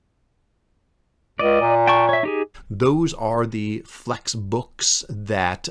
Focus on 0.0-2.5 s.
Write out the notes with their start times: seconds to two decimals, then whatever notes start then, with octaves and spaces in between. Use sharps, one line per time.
1.39 C#2 D5 D#5
1.61 A#2
1.87 G5 A5 C#6
2.09 C#5 E5
2.23 D#4 G4 G#4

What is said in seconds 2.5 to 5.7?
those are the flex books that